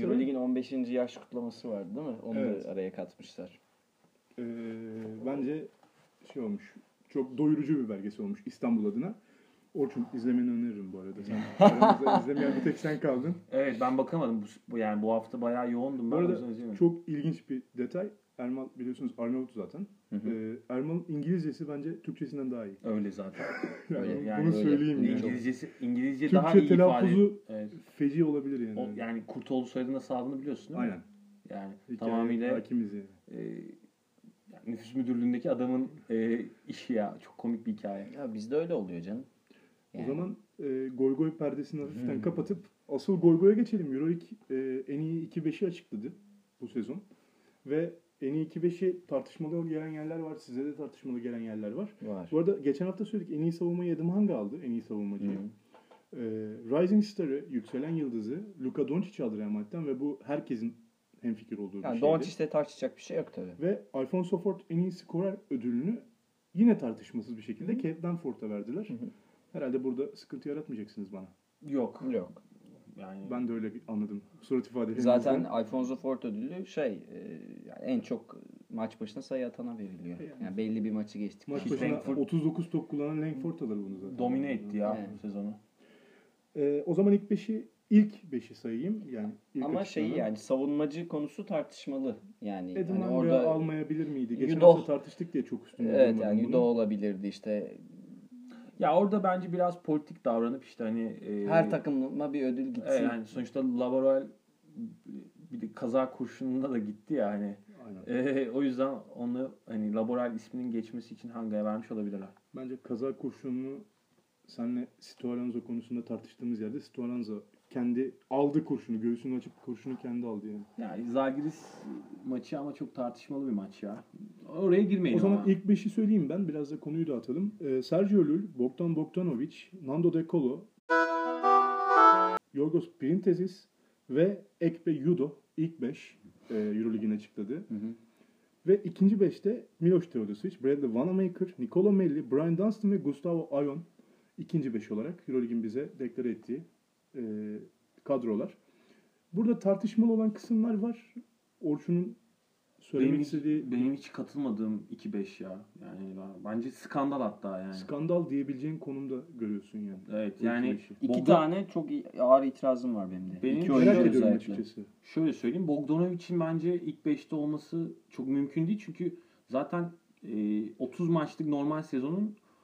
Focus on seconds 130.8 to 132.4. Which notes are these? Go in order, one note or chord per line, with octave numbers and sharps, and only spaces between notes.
E4 B4
E4
B3
B3 G4
F#4
F#4
B4
E4 A4
F#3